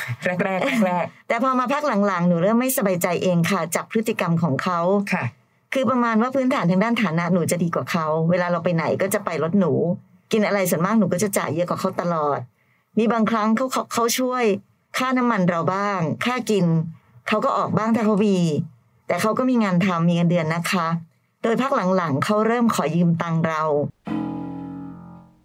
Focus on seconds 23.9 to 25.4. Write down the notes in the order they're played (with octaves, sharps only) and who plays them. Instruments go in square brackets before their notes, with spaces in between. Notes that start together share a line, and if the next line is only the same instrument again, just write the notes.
[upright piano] F1 [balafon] A3 D#4 [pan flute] C#4